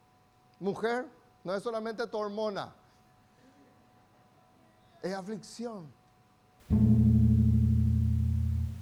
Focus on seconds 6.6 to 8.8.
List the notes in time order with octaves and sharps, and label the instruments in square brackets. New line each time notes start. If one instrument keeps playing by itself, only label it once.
[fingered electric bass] E2 A#2 G#3 A3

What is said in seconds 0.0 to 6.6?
Mujer, no es solamente tu hormona. Es aflicción.